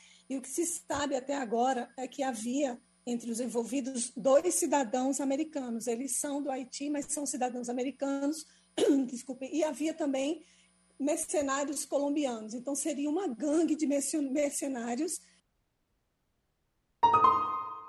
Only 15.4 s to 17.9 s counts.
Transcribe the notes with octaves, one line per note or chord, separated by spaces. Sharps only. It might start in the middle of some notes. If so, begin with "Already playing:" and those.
A#5
D#6
C6